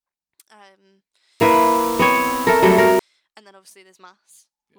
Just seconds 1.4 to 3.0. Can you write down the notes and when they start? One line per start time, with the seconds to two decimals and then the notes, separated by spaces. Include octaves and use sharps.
1.41 A#3 E4 B4
1.99 B3 C4 C#5
2.47 A3 A4 A#4
2.62 F#3 G3 A3
2.78 A#4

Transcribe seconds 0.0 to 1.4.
Um